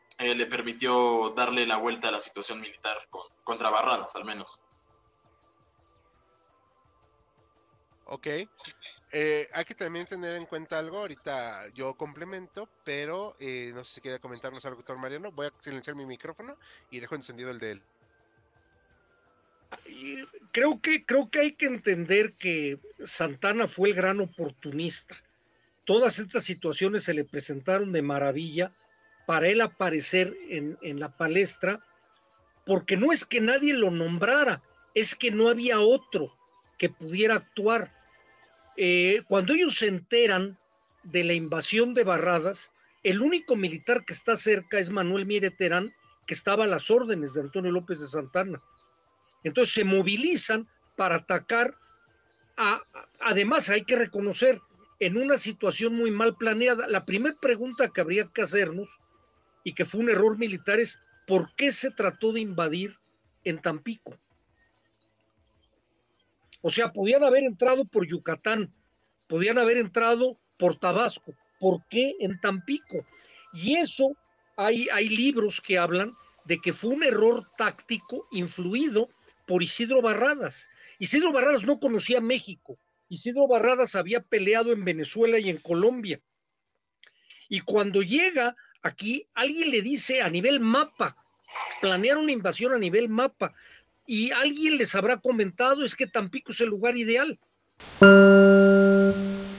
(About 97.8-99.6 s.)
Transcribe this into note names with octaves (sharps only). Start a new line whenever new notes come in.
G3 F6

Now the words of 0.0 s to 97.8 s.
eh, le permitió darle la vuelta a la situación militar contra Barradas, al menos. Ok. Eh, hay que también tener en cuenta algo, ahorita yo complemento, pero eh, no sé si quiere comentarnos algo, doctor Mariano. Voy a silenciar mi micrófono y dejo encendido el de él. Creo que, creo que hay que entender que Santana fue el gran oportunista. Todas estas situaciones se le presentaron de maravilla para él aparecer en, en la palestra, porque no es que nadie lo nombrara, es que no había otro que pudiera actuar eh, cuando ellos se enteran de la invasión de Barradas, el único militar que está cerca es Manuel Mire Terán, que estaba a las órdenes de Antonio López de Santana. Entonces se movilizan para atacar. A, además, hay que reconocer, en una situación muy mal planeada, la primera pregunta que habría que hacernos, y que fue un error militar, es ¿por qué se trató de invadir en Tampico? O sea, podían haber entrado por Yucatán, podían haber entrado por Tabasco. ¿Por qué en Tampico? Y eso hay, hay libros que hablan de que fue un error táctico influido por Isidro Barradas. Isidro Barradas no conocía México. Isidro Barradas había peleado en Venezuela y en Colombia. Y cuando llega aquí, alguien le dice a nivel mapa, planear una invasión a nivel mapa y alguien les habrá comentado es que Tampico es el lugar ideal.